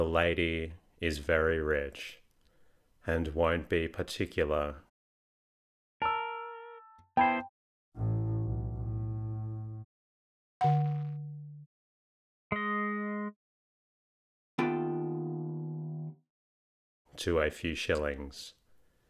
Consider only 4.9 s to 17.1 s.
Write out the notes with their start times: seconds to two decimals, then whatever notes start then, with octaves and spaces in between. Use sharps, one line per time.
6.02 A#4 A5 E6
7.17 B3 E4 C5 G5 A5 B5
7.96 A1 A2
8.43 B1
8.79 A2
10.61 D3 F#5
12.52 G#3 D#5
14.58 D#2 B3 F4 A4 G5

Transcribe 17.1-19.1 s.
to a few shillings.